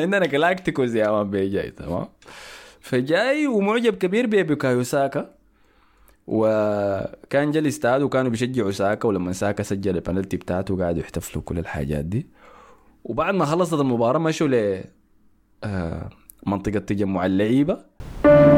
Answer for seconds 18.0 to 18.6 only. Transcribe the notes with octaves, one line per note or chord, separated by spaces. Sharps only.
E2 D3 A3 C#4 D4 E4